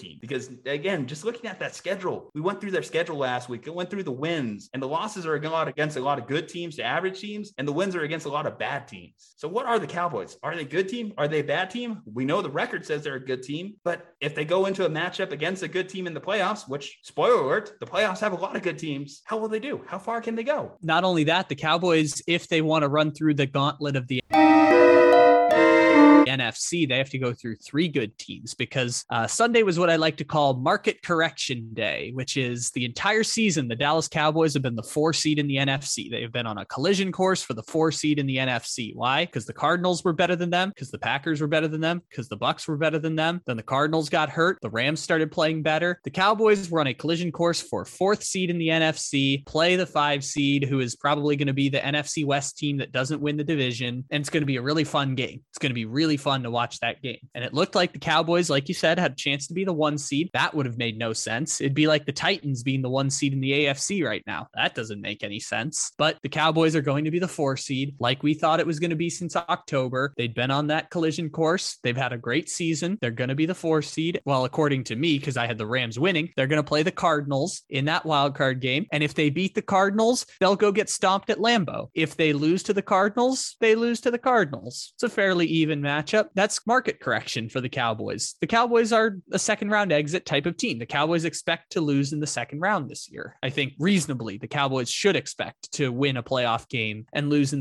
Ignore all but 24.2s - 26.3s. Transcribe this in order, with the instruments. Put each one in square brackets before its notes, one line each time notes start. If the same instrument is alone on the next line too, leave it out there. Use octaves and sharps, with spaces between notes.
[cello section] D4 D#5 E5 [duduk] D#4 [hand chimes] G5
[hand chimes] F4 [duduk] B4
[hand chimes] F5
[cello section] E4 A#4 C5 [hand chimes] D#5
[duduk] D4